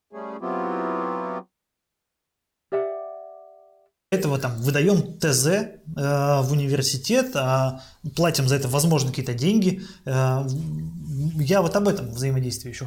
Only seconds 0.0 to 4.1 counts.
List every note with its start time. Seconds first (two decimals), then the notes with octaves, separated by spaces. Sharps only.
0.13 G3 A3 C#4 G#4
0.41 F#3 B3 C4 E4 F4 G4
2.72 G4 D5 E5 F#5